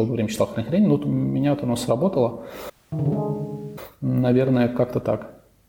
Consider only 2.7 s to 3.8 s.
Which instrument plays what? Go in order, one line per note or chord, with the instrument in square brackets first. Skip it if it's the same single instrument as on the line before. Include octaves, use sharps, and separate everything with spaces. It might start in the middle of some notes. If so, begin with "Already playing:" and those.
[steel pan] D#3
C#3
D3
G#3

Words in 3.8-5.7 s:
наверное, как-то так.